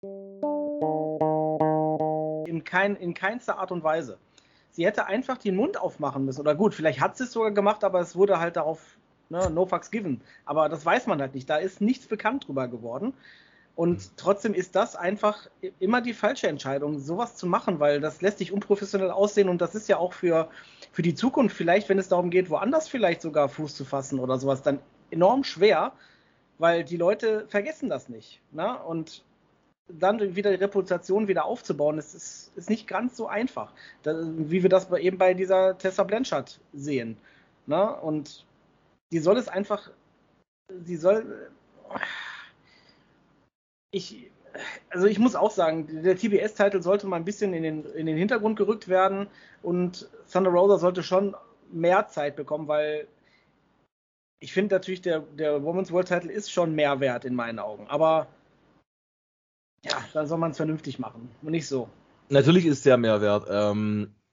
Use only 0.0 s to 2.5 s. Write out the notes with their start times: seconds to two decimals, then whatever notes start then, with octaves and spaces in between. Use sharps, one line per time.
0.03 G3
0.43 D4
0.82 D#3
1.21 D#3
1.60 D#3
2.00 D#3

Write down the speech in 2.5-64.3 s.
in, kein, in keinster Art und Weise. Sie hätte einfach den Mund aufmachen müssen. Oder gut, vielleicht hat sie es sogar gemacht, aber es wurde halt darauf, ne, no fucks given. Aber das weiß man halt nicht. Da ist nichts bekannt drüber geworden. Und trotzdem ist das einfach immer die falsche Entscheidung, sowas zu machen, weil das lässt sich unprofessionell aussehen und das ist ja auch für, für die Zukunft vielleicht, wenn es darum geht, woanders vielleicht sogar Fuß zu fassen oder sowas, dann enorm schwer, weil die Leute vergessen das nicht. Ne? Und dann wieder die Reputation wieder aufzubauen, ist, ist, ist nicht ganz so einfach. Da, wie wir das eben bei dieser Tessa Blanchard sehen. Ne? Und die soll es einfach, sie soll, ich, also ich muss auch sagen, der TBS-Titel sollte mal ein bisschen in den, in den Hintergrund gerückt werden und Thunder Rosa sollte schon mehr Zeit bekommen, weil ich finde natürlich, der, der Women's World Title ist schon mehr wert in meinen Augen. Aber ja, dann soll man es vernünftig machen und nicht so. Natürlich ist der Mehrwert. Ähm,